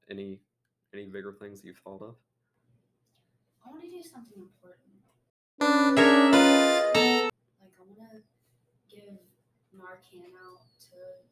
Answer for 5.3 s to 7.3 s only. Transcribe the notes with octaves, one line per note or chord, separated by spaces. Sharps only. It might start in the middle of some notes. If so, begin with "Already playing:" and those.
C#4 D4 B4
D4 G#4 A#4 C#5 E5
F4 B4 D#5 A6
B3 A4 A#5